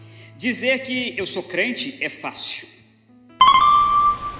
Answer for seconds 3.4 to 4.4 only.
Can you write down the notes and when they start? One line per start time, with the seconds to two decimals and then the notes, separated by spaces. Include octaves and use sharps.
3.41 C6
3.48 C#6
3.54 C6
3.61 D6